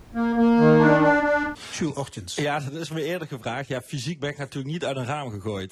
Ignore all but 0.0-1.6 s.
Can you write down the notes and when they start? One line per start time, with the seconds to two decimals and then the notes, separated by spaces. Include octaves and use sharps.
0.14 A#3
0.36 A#3
0.57 D#3
0.79 D4
1.01 D4
1.23 D4